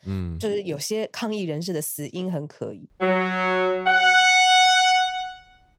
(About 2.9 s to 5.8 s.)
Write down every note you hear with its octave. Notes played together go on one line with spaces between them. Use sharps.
F#3
F#5